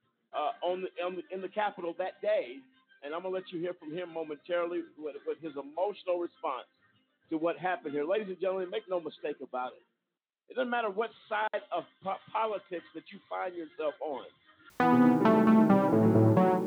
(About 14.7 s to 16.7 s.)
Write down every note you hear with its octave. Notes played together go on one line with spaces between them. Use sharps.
E3 B3
C3
D#3
G3
F#3 A3
G3
D#3 A3
D#3
C3 G3
D#3
E3
A2 D#3
F#3
A2 G3
F#3 A3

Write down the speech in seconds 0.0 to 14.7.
uh, on, the, on the, in the Capitol that day, and I'm going to let you hear from him momentarily with, with his emotional response to what happened here. Ladies and gentlemen, make no mistake about it. It doesn't matter what side of po- politics that you find yourself on.